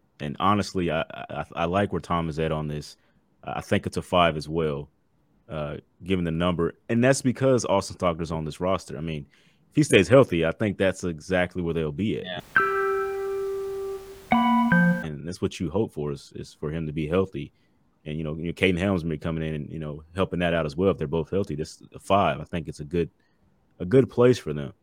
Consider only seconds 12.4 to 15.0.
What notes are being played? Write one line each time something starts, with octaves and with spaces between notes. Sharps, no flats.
G4 E6 G6
A#3 F#5 B5
F3 G6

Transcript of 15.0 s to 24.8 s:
and that's what you hope for is, is for him to be healthy and you know, you know, Kaden Helms may be coming in and you know helping that out as well if they're both healthy. This five, I think it's a good a good place for them.